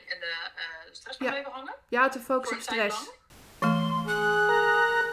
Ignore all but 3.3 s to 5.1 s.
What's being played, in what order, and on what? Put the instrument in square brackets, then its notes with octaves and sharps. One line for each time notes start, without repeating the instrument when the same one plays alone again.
[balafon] E3 A3 [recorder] C6
[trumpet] G#4 [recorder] F#6
[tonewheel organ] A#4 A#5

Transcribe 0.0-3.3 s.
en de uh, stress ja. hangen. Jij had de focus op stress.